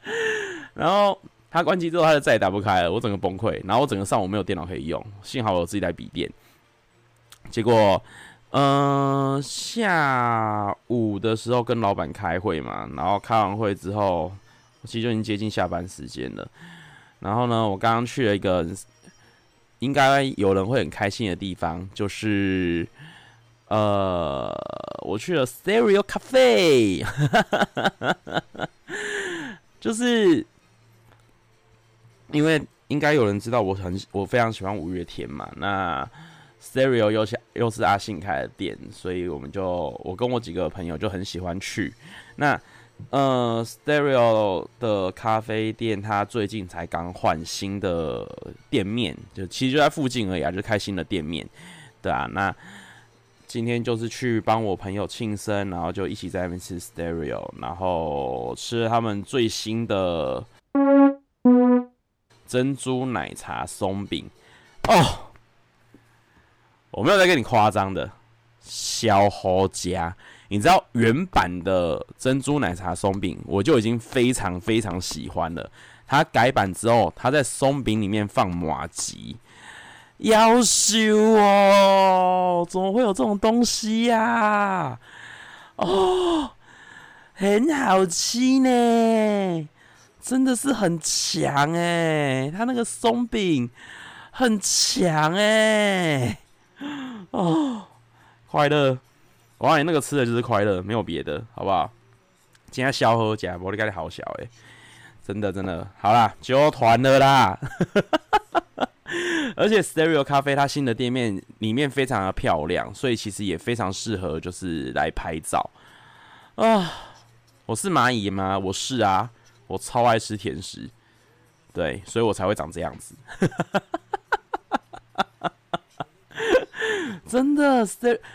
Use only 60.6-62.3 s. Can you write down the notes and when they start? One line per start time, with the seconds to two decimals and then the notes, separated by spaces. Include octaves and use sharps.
60.75 C#4
61.45 B3